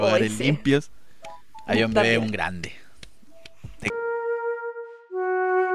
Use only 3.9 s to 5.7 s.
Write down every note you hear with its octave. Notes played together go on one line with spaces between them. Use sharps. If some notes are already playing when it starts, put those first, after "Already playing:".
Already playing: A#4
F#4